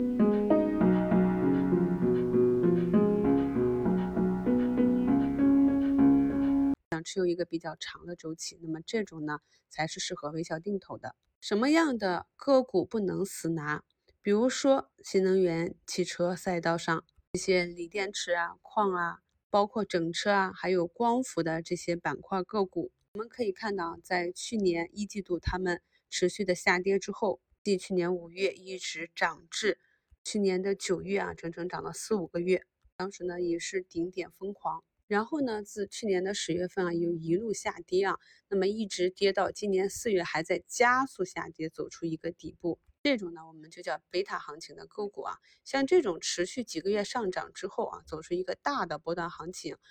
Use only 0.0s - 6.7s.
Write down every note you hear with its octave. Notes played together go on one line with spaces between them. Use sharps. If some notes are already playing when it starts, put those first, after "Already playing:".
Already playing: B3
G#3
D#4
B1
B1
C#3
F3
B2
B2
F3
G#3
C#2
B2
B1
B1
B3
B3
C#2
C#4
C#4
C#2
C#4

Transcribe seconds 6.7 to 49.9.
想持有一个比较长的周期。那么这种呢，才是适合微笑定投的。什么样的个股不能死拿？比如说新能源汽车赛道上一些锂电池啊、矿啊，包括整车啊，还有光伏的这些板块个股，我们可以看到，在去年一季度它们持续的下跌之后，继去年五月一直涨至去年的九月啊，整整涨了四五个月。当时呢也是顶点疯狂，然后呢自去年的十月份啊又一路下跌啊，那么一直跌到今年四月还在加速下跌，走出一个底部，这种呢我们就叫贝塔行情的个股啊，像这种持续几个月上涨之后啊，走出一个大的波段行情，